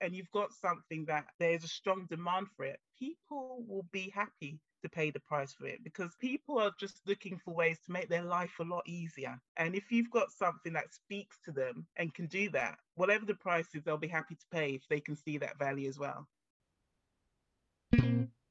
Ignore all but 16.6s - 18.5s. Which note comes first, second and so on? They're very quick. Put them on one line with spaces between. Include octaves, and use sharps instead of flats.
A#3 A#2 C4